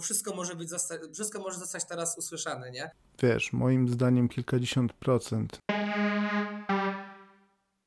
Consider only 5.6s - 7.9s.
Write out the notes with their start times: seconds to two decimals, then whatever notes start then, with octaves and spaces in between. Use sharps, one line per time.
5.69 G#3
6.69 G3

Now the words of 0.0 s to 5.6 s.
wszystko może być, wszystko może zostać teraz usłyszane, nie? Wiesz, moim zdaniem kilkadziesiąt procent